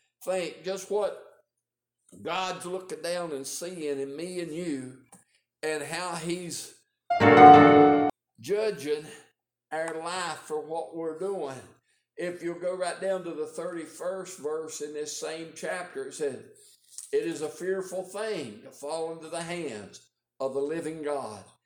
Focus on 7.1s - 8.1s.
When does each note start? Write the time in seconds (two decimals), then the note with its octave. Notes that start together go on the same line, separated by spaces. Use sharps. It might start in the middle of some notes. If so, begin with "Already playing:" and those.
Already playing: F5
7.20 A#3 D4 F#4 A4
7.37 F3 F#5
7.54 D4 F#4 A4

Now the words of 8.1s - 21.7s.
judging our life for what we're doing. If you'll go right down to the 31st verse in this same chapter, it says, It is a fearful thing to fall into the hands of the living God.